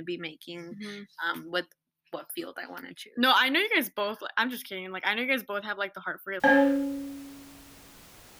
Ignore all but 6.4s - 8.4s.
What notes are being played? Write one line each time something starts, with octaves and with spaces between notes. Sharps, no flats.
C#4 C5 C#5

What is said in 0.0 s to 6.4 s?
be making Mhm. um with what field i want to choose No, I know you guys both. Like, I'm just kidding. Like, I know you guys both have like the heart for it.